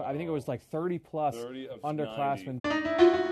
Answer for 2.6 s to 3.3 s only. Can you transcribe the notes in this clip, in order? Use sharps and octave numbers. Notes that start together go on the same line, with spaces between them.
D4
D#4
E4
F4 F#4
F#4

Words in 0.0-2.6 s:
I think it was oh. like 30 plus 30 of underclassmen 90.